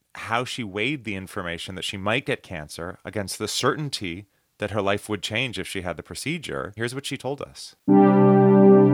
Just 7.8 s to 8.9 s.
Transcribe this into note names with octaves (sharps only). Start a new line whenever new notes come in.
C3 G3 D4 G4